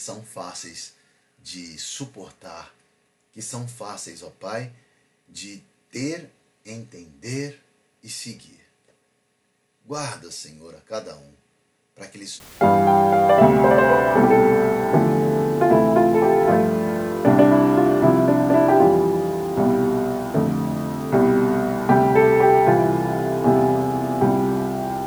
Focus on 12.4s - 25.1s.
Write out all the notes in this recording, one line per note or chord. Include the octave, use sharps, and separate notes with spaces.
G2 E3 G3 F5
G5
F5
D5
D2 C3 G3 E5
C5
D5
C5
B4
C2 B2 G3 A4
G4
A4
E2 D3 F3 A3
F4
D2 C3 E3 A3 E4
F4
A4
G4
G2 F3 A3 F4
C2 C3 G3 D4
D4
E4
F4
C2 C3 F3 E4
D4
D4
E4
G4
F2 E3 G3 F4
C2 B2 G3
F2 D3 A3
C2 B2 G3
D2 C3 G3 G4
A4
G4
C2 C3 E3 F4
E2 C3 G3
C2 C3 G3 G4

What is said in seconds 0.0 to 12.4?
são fáceis de suportar, que são fáceis, ó Pai, de ter, entender e seguir. Guarda, Senhor, a cada um para que eles